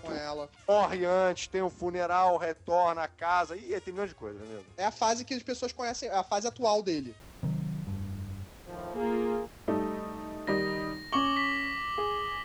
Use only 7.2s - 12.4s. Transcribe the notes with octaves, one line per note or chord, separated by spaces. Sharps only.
C3 D#3 F3 F#3
F1 G2
A2 D#3 F3
A#3 F4 G#4
G3 A3 D#4
D#3 G3 D#4 A#6
C#4 C#6 D6 F#7 G7
B6
G#4